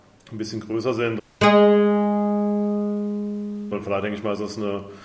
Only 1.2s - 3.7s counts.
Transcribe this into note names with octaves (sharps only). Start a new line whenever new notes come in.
G#3 G#4